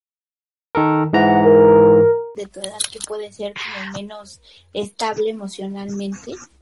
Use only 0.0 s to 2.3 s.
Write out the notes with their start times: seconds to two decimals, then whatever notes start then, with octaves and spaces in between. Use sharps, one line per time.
0.75 D#3 A4 A#4
1.13 G#2 E3 F#5 A#5
1.45 A#4